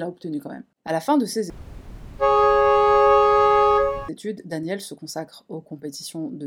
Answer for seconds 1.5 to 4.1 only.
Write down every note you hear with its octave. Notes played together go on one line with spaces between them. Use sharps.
G#4 C#5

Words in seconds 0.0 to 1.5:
l'a obtenu quand même. À la fin de ses